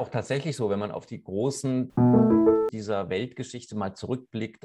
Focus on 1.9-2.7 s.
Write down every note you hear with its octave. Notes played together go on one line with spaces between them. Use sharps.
B2
A3
E4
A4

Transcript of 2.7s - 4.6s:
dieser Weltgeschichte mal zurückblickt,